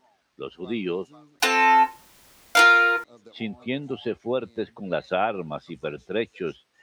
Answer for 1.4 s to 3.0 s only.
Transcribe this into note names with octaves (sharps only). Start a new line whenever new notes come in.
C4 F4 A4
F4 A#4 F5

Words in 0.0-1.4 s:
Los judíos,